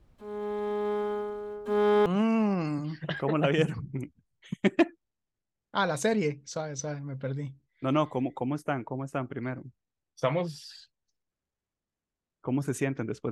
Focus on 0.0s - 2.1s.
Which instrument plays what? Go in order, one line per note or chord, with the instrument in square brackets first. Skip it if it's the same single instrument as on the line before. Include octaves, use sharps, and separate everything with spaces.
[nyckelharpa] G#3
G#3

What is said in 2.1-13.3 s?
Mm. ¿Cómo la vieron? Ah, la serie. Suave, suave, me perdí. No, no, ¿cómo, cómo están? ¿Cómo están primero? Estamos, ¿Cómo se sienten después